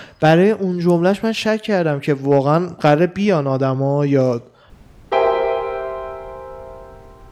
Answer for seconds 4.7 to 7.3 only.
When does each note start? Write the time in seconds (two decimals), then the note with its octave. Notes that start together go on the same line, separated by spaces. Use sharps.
5.12 G4 A#4 C5 E5 G5 G#5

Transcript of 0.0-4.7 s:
برای اون جملهش من شک کردم که واقعا قراره بیان آدما یا